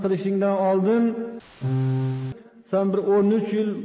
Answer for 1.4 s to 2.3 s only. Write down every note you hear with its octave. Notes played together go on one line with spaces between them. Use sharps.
C3